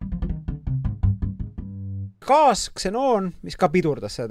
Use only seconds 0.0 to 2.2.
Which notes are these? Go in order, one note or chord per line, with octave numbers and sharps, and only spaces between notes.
G3
F3
F3
D#3
D3
C3
G#2
G2
G2
G#2
G2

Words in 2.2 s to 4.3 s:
gaas, ksenoon, mis ka pidurdas seda